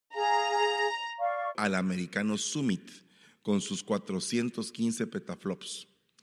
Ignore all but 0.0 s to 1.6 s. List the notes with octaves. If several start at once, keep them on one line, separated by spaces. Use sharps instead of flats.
G#4 F5 G#5 A#5
D5 F5 C#6